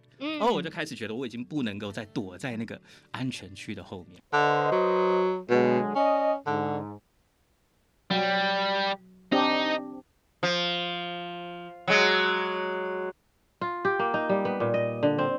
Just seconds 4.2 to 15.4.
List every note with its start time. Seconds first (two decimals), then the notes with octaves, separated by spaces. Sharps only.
4.33 D3 B4 C5 D#5
4.72 F#3
5.50 B2 D3 F#3 G#3
5.96 C#4 D5 D#5
6.47 G#2 D3
8.10 F#3 G3
9.32 C4 D4 D#4 G4
10.43 F3
11.88 F#3 G#3
13.61 F4
13.85 G4
13.99 A#3
14.14 D#4
14.29 G3
14.45 B3
14.60 A#2
14.74 D#5
15.03 D3
15.18 C4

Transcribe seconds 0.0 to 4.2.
嗯。然后我就开始觉得我已经不能够再躲在那个安全区的后面。